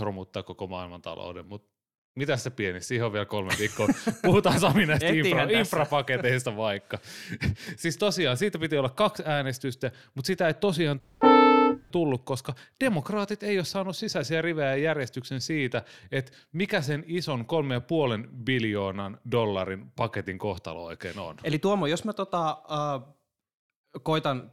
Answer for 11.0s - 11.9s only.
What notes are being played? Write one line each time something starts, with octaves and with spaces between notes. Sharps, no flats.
C4 D4 A4 A#4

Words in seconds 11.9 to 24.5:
tullut, koska demokraatit ei ole saanut sisäisiä rivejä järjestyksen siitä, että mikä sen ison kolme ja puolen biljoonan dollarin paketin kohtalo oikein on. Eli Tuomo, jos mä tota, uh koitan